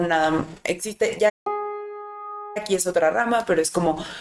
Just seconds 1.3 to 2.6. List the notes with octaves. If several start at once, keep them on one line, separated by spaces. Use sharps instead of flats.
G#4